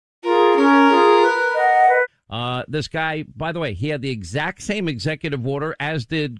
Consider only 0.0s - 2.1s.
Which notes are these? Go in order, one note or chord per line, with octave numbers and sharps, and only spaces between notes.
F4 G#4 A#4
C#4 A#4
F4 G#4
B4
D#5 F#5
B4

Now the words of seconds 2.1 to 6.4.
Uh, this guy, by the way, he had the exact same executive order as did